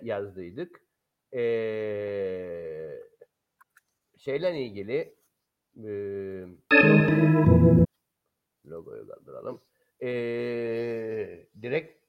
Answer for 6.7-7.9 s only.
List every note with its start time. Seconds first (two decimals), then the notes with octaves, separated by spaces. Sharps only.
6.71 C#4 D4 A4 G#5 A5 D#6
6.83 D#3 G#3
7.08 D#3 E4
7.46 F2 A#2 E3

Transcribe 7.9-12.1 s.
logoyu kaldıralım. E, direkt